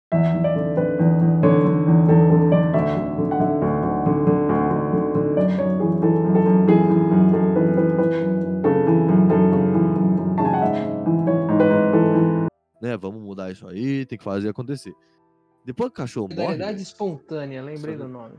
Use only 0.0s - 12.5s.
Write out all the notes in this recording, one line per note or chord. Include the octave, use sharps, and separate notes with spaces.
E2 E5
E2
D5
D3
D3 B4
E2
E2
D3 C#5
D3
E2
E2 A4
D3 A4
D3 D5
D2 E5
D2
D3
F#5
D3 E5
D2
D2
D3
D3
D2
D2
D3
D3
F#2 D5
F#2 C#5
E3 G#4
E3 A4
F#2
A4
F#2
E3 G#4
E3
F#2
F#2 A4
E3 B4
E3 B4
E3 B4
F#2
F#2
C#3 A4
E3
F#2
F#2 A4
C#3
E3
F#2
F#2
C#3 A5
G#5
F#5
G#2 E5
G#2
E3
E3 C#5
G#2
B4
G#2
E3 A4
E3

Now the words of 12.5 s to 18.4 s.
né? Vamos mudar isso aí, tem que fazer acontecer. Depois que o cachorro morre. Solidariedade espontânea, lembrei do nome.